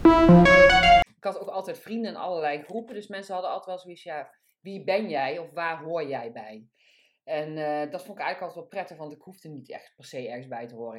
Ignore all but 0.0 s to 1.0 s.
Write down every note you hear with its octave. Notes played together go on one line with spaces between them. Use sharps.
E4
F3
C#5
F#5
F5